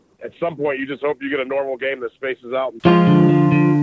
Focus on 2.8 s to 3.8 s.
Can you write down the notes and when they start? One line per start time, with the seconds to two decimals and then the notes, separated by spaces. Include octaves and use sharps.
2.85 F3 G#3 F4
3.07 D3
3.29 F3
3.52 D3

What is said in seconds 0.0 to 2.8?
at some point, you just hope you get a normal game that spaces out and